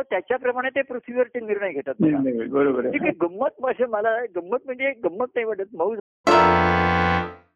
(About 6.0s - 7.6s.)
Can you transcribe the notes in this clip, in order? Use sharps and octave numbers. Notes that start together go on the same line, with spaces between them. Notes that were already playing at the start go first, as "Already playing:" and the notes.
F2 B3 D4 F4 A4 A#4 E5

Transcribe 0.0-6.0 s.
त्याच्याप्रमाणे ते पृथ्वीवरचे निर्णय घेतात नाही. नाही, बरोबर गंमत असे मला गंमत म्हणजे गंमत नाही वाटत मौज